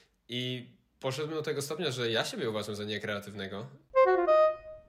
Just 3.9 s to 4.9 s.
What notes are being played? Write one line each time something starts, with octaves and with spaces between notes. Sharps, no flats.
C5
F#4
F4
D#5